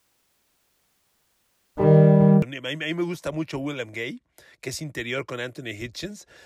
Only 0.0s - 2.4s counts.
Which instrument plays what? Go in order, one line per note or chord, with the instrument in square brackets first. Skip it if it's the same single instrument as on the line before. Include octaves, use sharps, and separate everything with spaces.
[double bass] D#3 [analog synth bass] G3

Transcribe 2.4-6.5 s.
A mí, me gusta mucho William Gay, que es interior con Anthony Hitchens,